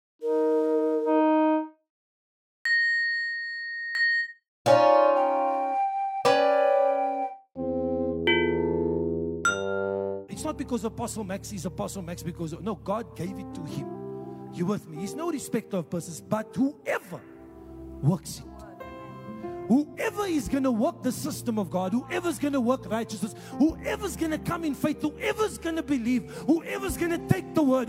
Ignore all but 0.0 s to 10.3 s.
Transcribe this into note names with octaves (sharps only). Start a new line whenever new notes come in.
D#4 A#4
D#4
A#6
A#6
C#4 D#4 F4 D5
G5
C#4 B4 D5 G5
E2 C4
F4 A4
G2 F6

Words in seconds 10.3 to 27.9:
It's not because Apostle Max is Apostle Max because of, no, God gave it to him. You with me? He's no respecter of persons, but whoever works it. Whoever is going to work the system of God, whoever's going to work righteousness, whoever's going to come in faith, whoever's going to believe, whoever's going to take the word,